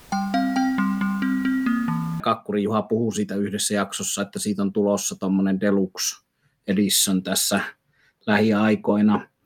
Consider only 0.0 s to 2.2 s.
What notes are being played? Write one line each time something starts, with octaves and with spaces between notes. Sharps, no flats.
G3 G5
C4 F5
C4 G5
G3
G3
C4
C4
A#3
E3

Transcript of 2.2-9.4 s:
Kakkuri Juha puhuu siitä yhdessä jaksossa, että siitä on tulossa tuommoinen Deluxe Edition tässä lähiaikoina.